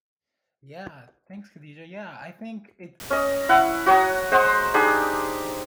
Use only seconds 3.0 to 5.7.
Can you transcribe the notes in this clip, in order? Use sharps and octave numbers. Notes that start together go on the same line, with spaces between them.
C#4 D#5
E4 F#5
F#4 C#5 A#5 D#6
G#3 C5 D#5 F#5
D4 D#4 G4 G#4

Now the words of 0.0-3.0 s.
Yeah, thanks, Khadija. Yeah, I think it.